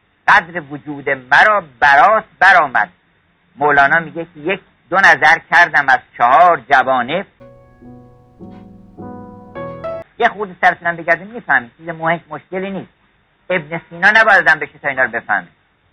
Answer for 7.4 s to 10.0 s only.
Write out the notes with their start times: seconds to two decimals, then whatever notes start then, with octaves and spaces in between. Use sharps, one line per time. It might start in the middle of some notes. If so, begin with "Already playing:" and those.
Already playing: B2 B3 C#5
7.81 B2 B3
8.39 G#2 F#3 B3
8.98 G#2 F#3 B3
9.55 E2 B2 B3 C#5
9.84 E5